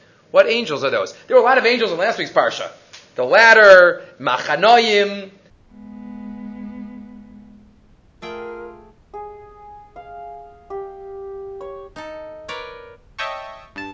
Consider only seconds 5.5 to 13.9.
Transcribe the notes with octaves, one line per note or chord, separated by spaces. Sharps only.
G#3 B3
A3 F4 G#4 A#4 G5
G#4
F5
G4
C#5
D#4 A4
A#4 B4 C#5 D5
C#5 D#5 E5 G5 A5 C#6
G2 A5